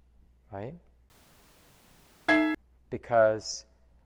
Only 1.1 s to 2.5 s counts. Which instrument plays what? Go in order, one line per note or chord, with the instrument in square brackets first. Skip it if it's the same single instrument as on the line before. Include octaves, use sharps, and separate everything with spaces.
[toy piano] D#4 A4 A#5 [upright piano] E5 G#6 C7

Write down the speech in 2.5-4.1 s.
Because